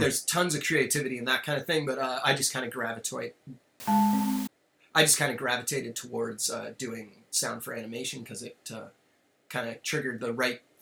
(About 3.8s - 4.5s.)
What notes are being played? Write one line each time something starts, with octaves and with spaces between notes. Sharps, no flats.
G#3 A5
C4